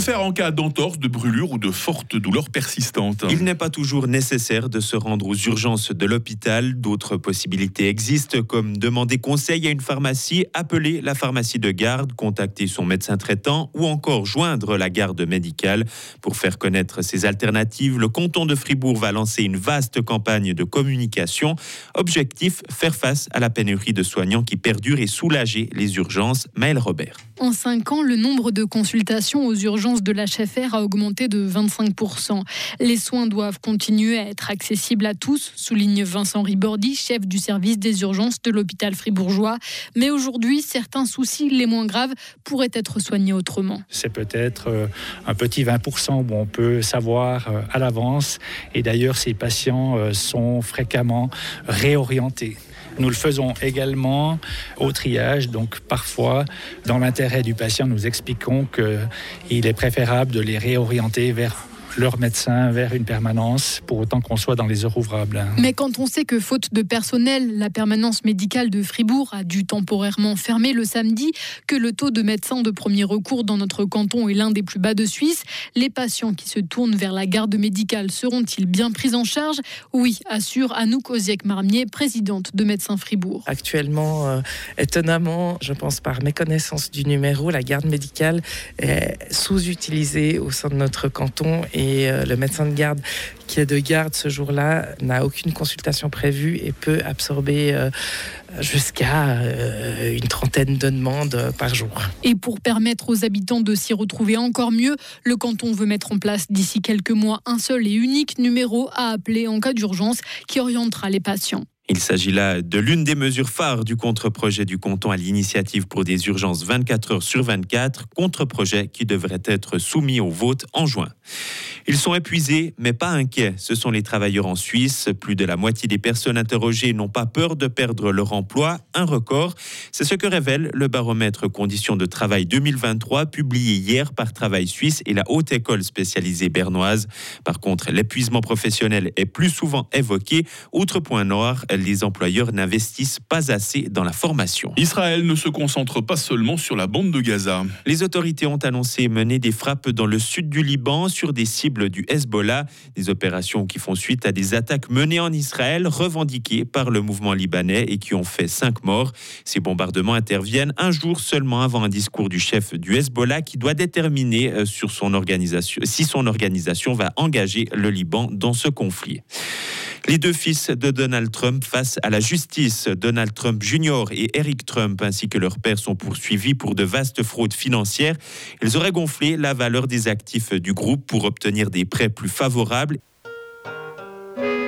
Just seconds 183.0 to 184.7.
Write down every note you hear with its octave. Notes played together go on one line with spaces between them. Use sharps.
A#4
D#3 G#3 A#4
G3
B3 G#4 C#5 D5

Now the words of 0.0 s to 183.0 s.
faire en cas d'entorse, de brûlure ou de forte douleur persistante? Il n'est pas toujours nécessaire de se rendre aux urgences de l'hôpital. D'autres possibilités existent, comme demander conseil à une pharmacie, appeler la pharmacie de garde, contacter son médecin traitant ou encore joindre la garde médicale. Pour faire connaître ces alternatives, le canton de Fribourg va lancer une vaste campagne de communication. Objectif, faire face à la pénurie de soignants qui perdure et soulager les urgences. Maël Robert. En cinq ans, le nombre de consultations aux urgences de l'HFR a augmenté de 25%. Les soins doivent continuer à être accessibles à tous, souligne Vincent Ribordi, chef du service des urgences de l'hôpital fribourgeois. Mais aujourd'hui, certains soucis les moins graves pourraient être soignés autrement. C'est peut-être euh, un petit 20% où on peut savoir euh, à l'avance. Et d'ailleurs, ces patients euh, sont fréquemment réorientés. Nous le faisons également au triage, donc parfois, dans l'intérêt du patient, nous expliquons qu'il est préférable de les réorienter vers leur médecin vers une permanence pour autant qu'on soit dans les heures ouvrables. Mais quand on sait que faute de personnel, la permanence médicale de Fribourg a dû temporairement fermer le samedi, que le taux de médecins de premier recours dans notre canton est l'un des plus bas de Suisse, les patients qui se tournent vers la garde médicale seront-ils bien pris en charge? Oui, assure Anouk Oziek-Marmier, présidente de Médecins Fribourg. Actuellement, euh, étonnamment, je pense par méconnaissance du numéro, la garde médicale est sous-utilisée au sein de notre canton et et euh, le médecin de garde qui est de garde ce jour-là n'a aucune consultation prévue et peut absorber euh, jusqu'à euh, une trentaine de demandes par jour. Et pour permettre aux habitants de s'y retrouver encore mieux, le canton veut mettre en place d'ici quelques mois un seul et unique numéro à appeler en cas d'urgence qui orientera les patients. Il s'agit là de l'une des mesures phares du contre-projet du canton à l'initiative pour des urgences 24 heures sur 24, contre-projet qui devrait être soumis au vote en juin. Ils sont épuisés, mais pas inquiets. Ce sont les travailleurs en Suisse. Plus de la moitié des personnes interrogées n'ont pas peur de perdre leur emploi, un record. C'est ce que révèle le baromètre conditions de travail 2023, publié hier par Travail Suisse et la Haute École spécialisée bernoise. Par contre, l'épuisement professionnel est plus souvent évoqué. Outre point noir, les employeurs n'investissent pas assez dans la formation. Israël ne se concentre pas seulement sur la bande de Gaza. Les autorités ont annoncé mener des frappes dans le sud du Liban sur des cibles du Hezbollah, des opérations qui font suite à des attaques menées en Israël revendiquées par le mouvement libanais et qui ont fait cinq morts. Ces bombardements interviennent un jour seulement avant un discours du chef du Hezbollah qui doit déterminer euh, sur son organisation, si son organisation va engager le Liban dans ce conflit. Les deux fils de Donald Trump face à la justice. Donald Trump Jr. et Eric Trump ainsi que leur père sont poursuivis pour de vastes fraudes financières. Ils auraient gonflé la valeur des actifs du groupe pour obtenir des prêts plus favorables